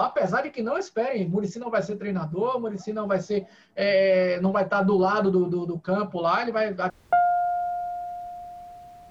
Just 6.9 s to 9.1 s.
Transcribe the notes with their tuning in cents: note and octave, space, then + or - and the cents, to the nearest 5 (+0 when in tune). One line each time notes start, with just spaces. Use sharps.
F5 +20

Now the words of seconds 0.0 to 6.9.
Apesar de que não esperem, Murici não vai ser treinador, Murici não vai ser, é, não vai estar tá do lado do, do, do, campo lá, ele vai